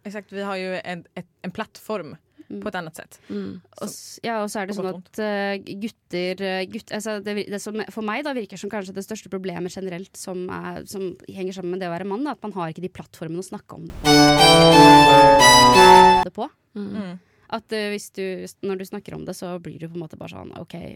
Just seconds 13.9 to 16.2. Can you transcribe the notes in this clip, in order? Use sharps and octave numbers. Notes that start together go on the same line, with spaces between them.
D3 F#5
E3 G5
D3 A5
C#3
B2 B5
F#3 A5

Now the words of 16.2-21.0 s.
det på. Mm. At uh, hvis du, Når du snakker om det, så blir du på en måte bare sånn OK,